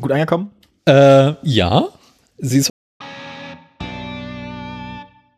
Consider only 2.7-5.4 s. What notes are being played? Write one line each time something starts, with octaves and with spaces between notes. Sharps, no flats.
E2 C#4
B1 G2 B2 D4